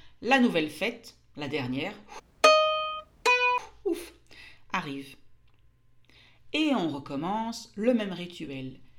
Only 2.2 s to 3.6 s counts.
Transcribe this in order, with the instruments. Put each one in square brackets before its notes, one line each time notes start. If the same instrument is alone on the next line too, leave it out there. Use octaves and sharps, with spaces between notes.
[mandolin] D#5
B4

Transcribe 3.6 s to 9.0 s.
ouf, arrive. Et on recommence le même rituel.